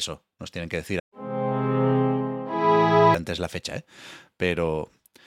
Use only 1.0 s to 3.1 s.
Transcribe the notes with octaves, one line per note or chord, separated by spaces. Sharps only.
C3 E3 G#3 C4
A2 E3 E4 G#4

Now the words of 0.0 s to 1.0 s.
eso nos tienen que decir